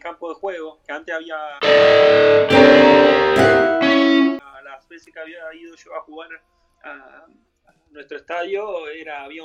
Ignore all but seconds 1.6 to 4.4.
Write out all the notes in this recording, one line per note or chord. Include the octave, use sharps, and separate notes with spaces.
A4 D5 D#5
D3 C4 C#4 G4 A#4
E4 F5 F#5
C#4